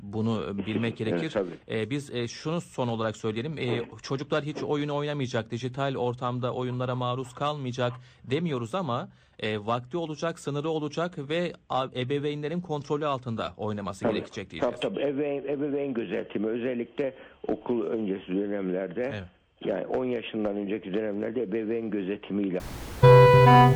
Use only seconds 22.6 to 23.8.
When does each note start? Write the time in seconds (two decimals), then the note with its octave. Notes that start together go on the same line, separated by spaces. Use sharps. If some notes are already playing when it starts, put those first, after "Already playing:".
23.03 C3 B4
23.34 C3
23.46 B3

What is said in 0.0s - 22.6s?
bunu bilmek Evet, gerekir. tabii. E, biz e, şunu son olarak söyleyelim. E, çocuklar hiç oyun oynamayacak, dijital ortamda oyunlara maruz kalmayacak demiyoruz ama e, vakti olacak, sınırı olacak ve ebeveynlerin kontrolü altında oynaması gerekecek diyeceğiz. Tabii tabii ebeveyn, ebeveyn gözetimi özellikle okul öncesi dönemlerde Evet. Yani 10 yaşından önceki dönemlerde ebeveyn gözetimiyle